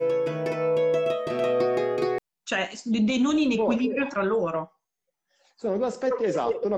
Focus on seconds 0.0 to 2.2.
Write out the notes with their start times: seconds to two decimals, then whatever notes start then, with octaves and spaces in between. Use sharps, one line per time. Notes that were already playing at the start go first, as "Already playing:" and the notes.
Already playing: C#3 E3 A3 A4 B4
0.10 C#5
0.26 D#3 A3 B4
0.46 A4
0.52 B4
0.77 C#5
0.94 E5
1.06 D#5 E5
1.27 B2 A3 E5
1.39 D#5 E5
1.60 F#4
1.77 G#4
1.98 F#4 G#4